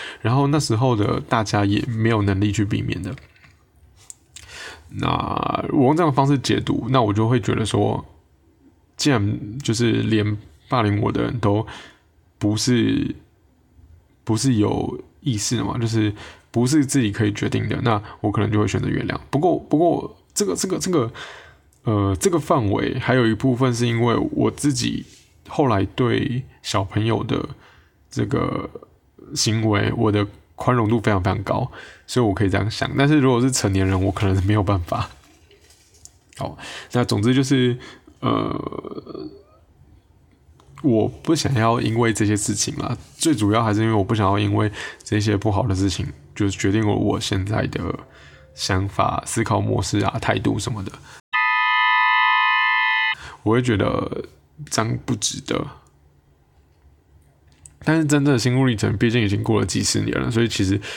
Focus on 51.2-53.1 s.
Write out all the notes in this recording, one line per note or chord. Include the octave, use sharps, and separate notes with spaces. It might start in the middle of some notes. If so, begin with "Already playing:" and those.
A5 B5 C6 D#6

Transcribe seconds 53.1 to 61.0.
我会觉得这样不值得。但是真正的心路历程，毕竟已经过了几十年了，所以其实